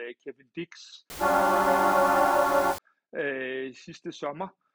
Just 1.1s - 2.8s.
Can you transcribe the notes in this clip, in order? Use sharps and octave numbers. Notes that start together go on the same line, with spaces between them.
F#3 G3 C#4 D4 F4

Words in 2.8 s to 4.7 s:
øh, sidste sommer.